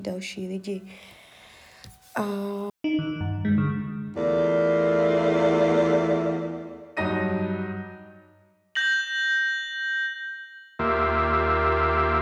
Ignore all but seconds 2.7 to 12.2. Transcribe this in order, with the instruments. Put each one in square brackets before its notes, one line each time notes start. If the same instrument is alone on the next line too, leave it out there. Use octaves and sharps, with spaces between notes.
[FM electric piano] D#4
D#3
G2
G#3
D3
[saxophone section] E2 A3 F4 A#4 D5
[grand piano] G2 F#3 D#4 A#6 D#7
[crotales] G6 A#6 F#7
[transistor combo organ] D#2 A#3 F4 G4 E5